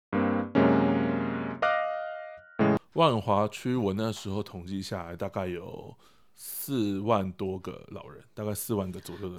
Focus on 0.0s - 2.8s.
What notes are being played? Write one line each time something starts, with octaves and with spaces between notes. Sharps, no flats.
G2 A#3 C4
F#2 C3 G#3 A#3 C#4
D#5 F5 D6 F6 F#6 A#6
A2 C#3 E3 G#3